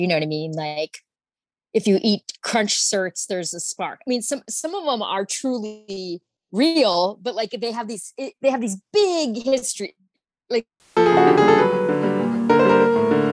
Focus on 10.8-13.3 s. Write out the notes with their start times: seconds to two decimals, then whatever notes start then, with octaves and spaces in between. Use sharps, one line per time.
10.97 F3 A4
11.06 G#4
11.12 C#3
11.17 F#4
11.27 D3 G4
11.37 G#4
11.42 G3
11.48 A4
11.57 F#3 B4
11.73 F#3
11.89 D3
12.03 G3
12.19 A#2
12.35 A#2
12.49 D3 A#4
12.59 C5
12.65 G3 A#4
12.80 A#3
12.96 A2
13.11 D3